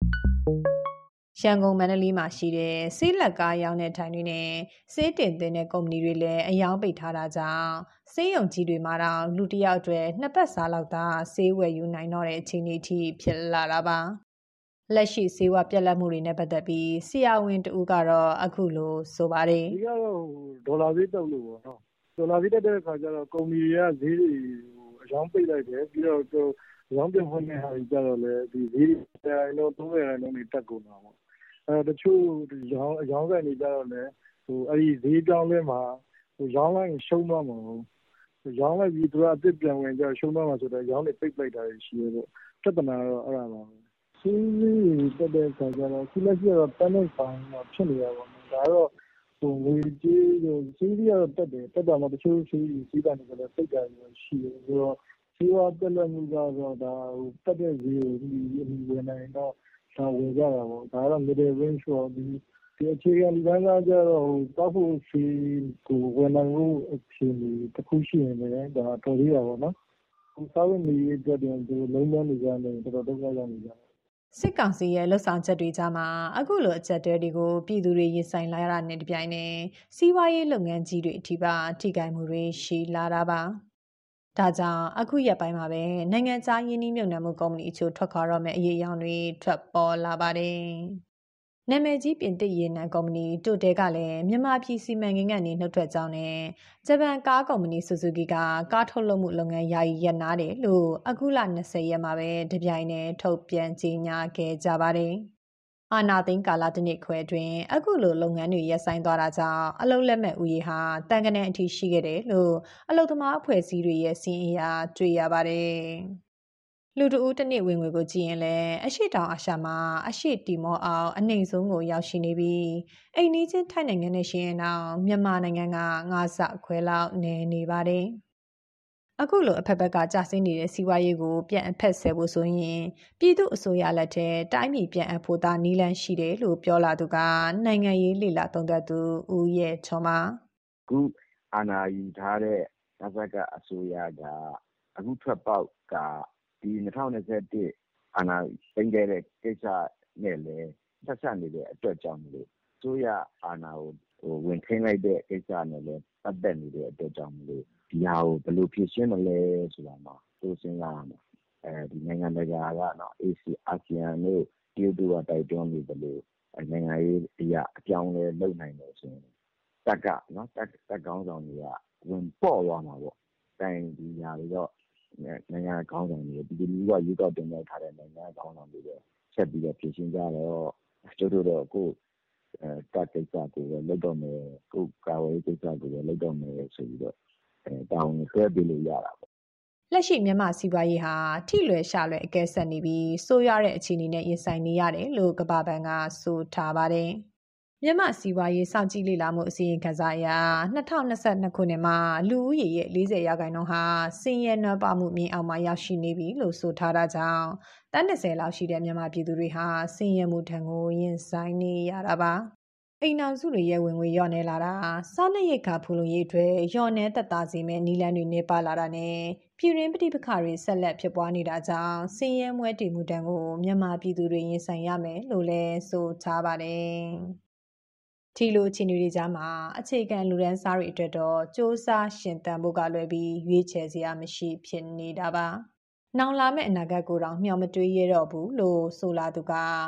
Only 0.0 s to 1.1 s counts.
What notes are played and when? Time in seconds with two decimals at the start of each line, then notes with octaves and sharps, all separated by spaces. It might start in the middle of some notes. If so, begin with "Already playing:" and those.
0.02 A#1
0.13 F#6
0.25 C2
0.47 D#3
0.65 C#5
0.86 C#6